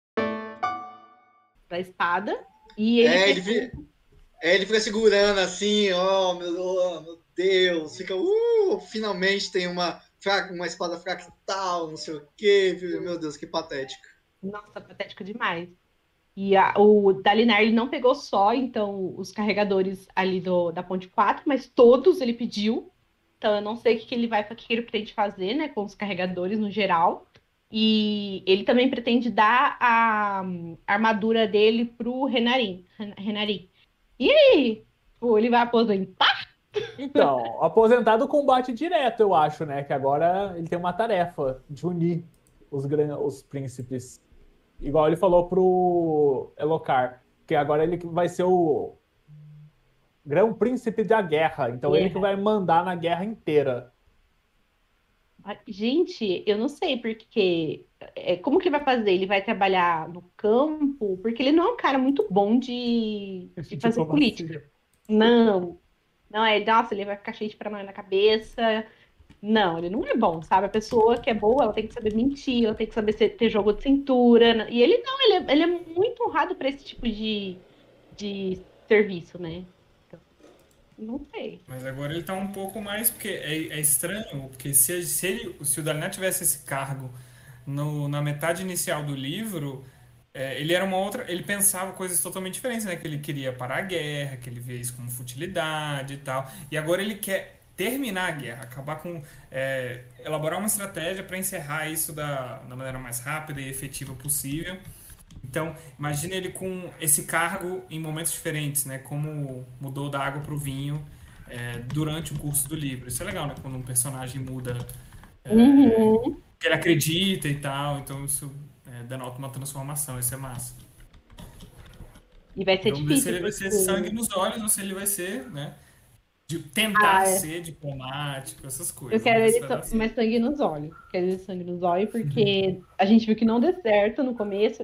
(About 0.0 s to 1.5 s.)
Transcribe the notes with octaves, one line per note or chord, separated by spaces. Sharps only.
A3 D5
F#5 D6